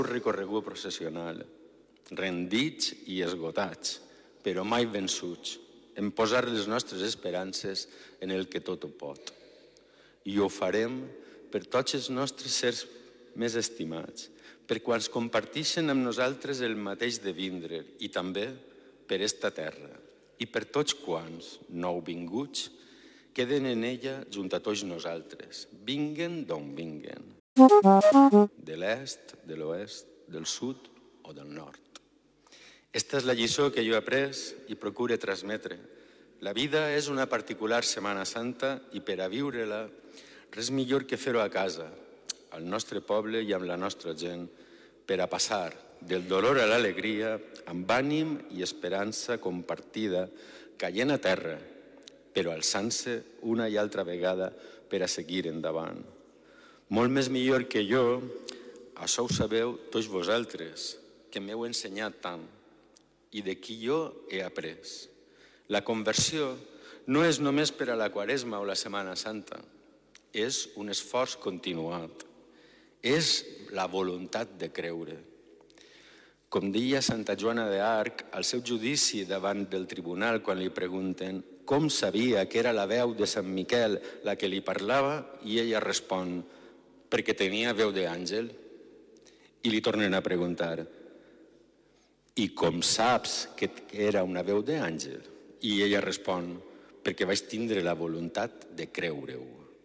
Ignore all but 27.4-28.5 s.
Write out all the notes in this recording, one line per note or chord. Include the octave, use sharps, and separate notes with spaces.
C4
G#4
G3
D#5
C#4
G#3